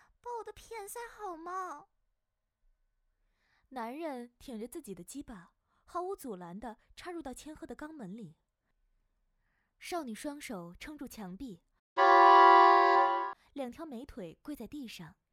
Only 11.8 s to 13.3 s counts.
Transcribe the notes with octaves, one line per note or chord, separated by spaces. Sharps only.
F4 G4 C#5 B5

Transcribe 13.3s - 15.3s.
两条美腿跪在地上，